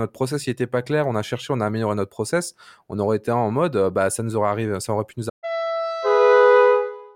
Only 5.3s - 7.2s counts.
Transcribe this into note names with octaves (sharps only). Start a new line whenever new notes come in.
E5
G#4 B4